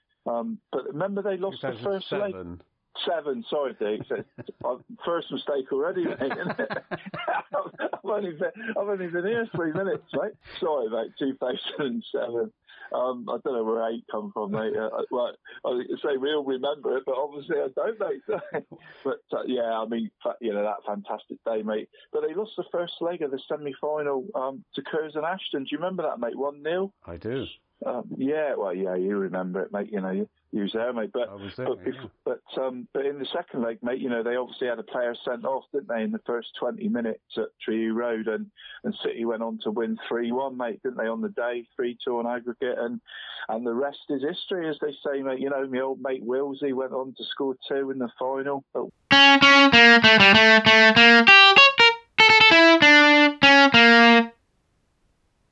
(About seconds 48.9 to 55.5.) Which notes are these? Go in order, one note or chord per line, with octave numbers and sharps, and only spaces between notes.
C#4
C#4
A#3
A3
G3
A3
A3
A#3
G4
C#5
A#4
A4
A4
A4
E4
D4
C#4
A#3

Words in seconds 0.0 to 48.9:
Um, but remember they lost the first leg? 2007. Seven, sorry, Dave. First mistake already, mate. I've, only been, I've only been here three minutes, mate. Sorry, mate. 2007. Um, I don't know where eight come from, mate. Uh, well, I was gonna say we all remember it, but obviously I don't, mate. but uh, yeah, I mean, fa- you know that fantastic day, mate. But they lost the first leg of the semi-final um, to Curzon Ashton. Do you remember that, mate? One 0 I do. Um, yeah, well, yeah, you remember it, mate. You know, you, you was there, mate. But I was there, but, yeah. but um, but in the second leg, mate, you know, they obviously had a player sent off, didn't they, in the first 20 minutes at Tree Road, and and City went on to win 3-1, mate, didn't they, on the day, 3-2 on aggregate, and and the rest is history, as they say, mate. You know, my old mate Willsey went on to score two in the final at